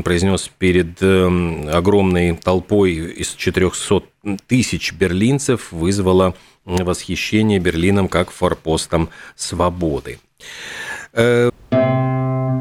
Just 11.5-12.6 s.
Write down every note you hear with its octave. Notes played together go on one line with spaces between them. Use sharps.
C3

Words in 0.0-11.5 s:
он произнес перед эм, огромной толпой из 400 тысяч берлинцев, вызвала восхищение Берлином как форпостом свободы. Э,